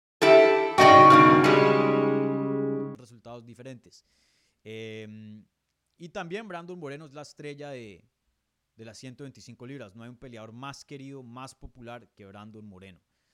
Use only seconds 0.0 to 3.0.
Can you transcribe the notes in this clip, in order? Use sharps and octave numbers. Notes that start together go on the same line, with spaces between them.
E4 G4 A4
C#3 D#4 F#4 D5 D#5 G5
G2 B2 D#3
G3 G#3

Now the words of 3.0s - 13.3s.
resultados diferentes. Em, y también Brandon Moreno es la estrella de, de las 125 libras. No hay un peleador más querido, más popular que Brandon Moreno.